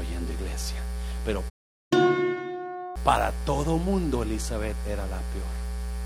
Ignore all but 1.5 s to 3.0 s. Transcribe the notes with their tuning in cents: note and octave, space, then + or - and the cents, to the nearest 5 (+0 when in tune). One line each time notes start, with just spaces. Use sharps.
F#4 -40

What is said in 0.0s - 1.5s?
oyendo iglesia. Pero